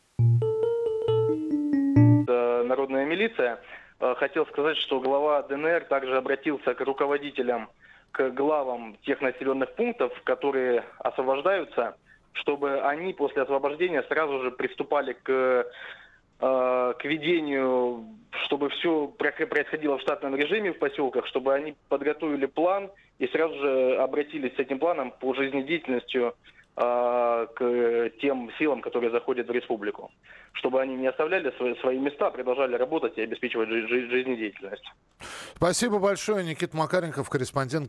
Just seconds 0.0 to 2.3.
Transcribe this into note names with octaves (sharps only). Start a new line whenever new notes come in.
A#2
A4
A#4
A4
A#4
A#2 A4
D#4
D4
C#4
A#2 D4